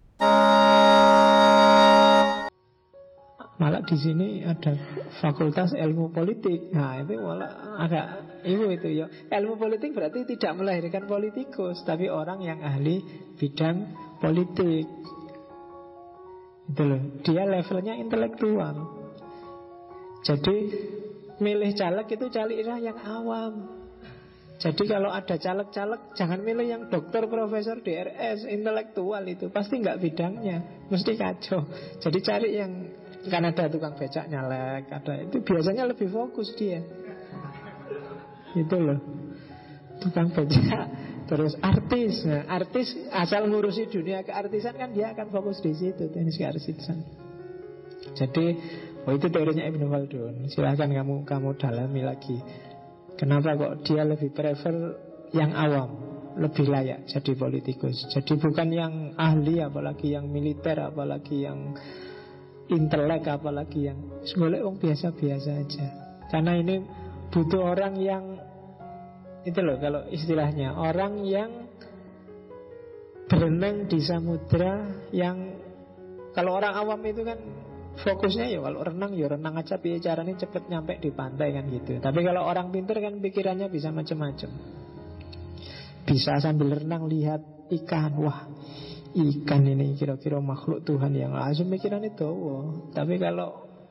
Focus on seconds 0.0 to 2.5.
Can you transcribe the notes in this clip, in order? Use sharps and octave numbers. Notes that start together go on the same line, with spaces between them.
G#3 C#4 A#5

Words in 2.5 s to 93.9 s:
Malah di sini ada fakultas ilmu politik. Nah itu malah agak itu itu ya. Ilmu politik berarti tidak melahirkan politikus, tapi orang yang ahli bidang politik. Itu loh. Dia levelnya intelektual. Jadi milih caleg itu carilah yang awam. Jadi kalau ada caleg-caleg Jangan milih yang dokter, profesor, DRS Intelektual itu Pasti nggak bidangnya Mesti kacau Jadi cari yang Kan ada tukang becak nyalek ada Itu biasanya lebih fokus dia Itu loh Tukang becak Terus artis, nah, artis asal ngurusi dunia keartisan kan dia akan fokus di situ teknis keartisan. Jadi, oh itu teorinya Ibnu Khaldun. Silahkan kamu kamu dalami lagi. Kenapa kok dia lebih prefer yang awam, lebih layak jadi politikus. Jadi bukan yang ahli, apalagi yang militer, apalagi yang intelek, apalagi yang golek wong biasa-biasa aja. Karena ini butuh orang yang itu loh kalau istilahnya Orang yang berenang di samudra yang kalau orang awam itu kan fokusnya ya kalau renang ya renang aja biar caranya cepet nyampe di pantai kan gitu. Tapi kalau orang pinter kan pikirannya bisa macam-macam. Bisa sambil renang lihat ikan, wah ikan ini kira-kira makhluk Tuhan yang langsung itu. Tapi kalau